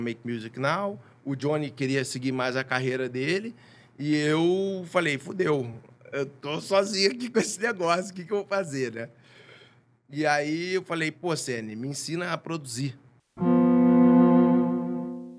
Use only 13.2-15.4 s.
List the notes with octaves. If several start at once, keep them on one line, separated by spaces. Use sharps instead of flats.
F3 B3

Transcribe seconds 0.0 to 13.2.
o Make Music Now o Johnny queria seguir mais a carreira dele. E eu falei, fudeu, eu tô sozinho aqui com esse negócio, o que, que eu vou fazer, né? E aí eu falei, pô, Sene, me ensina a produzir,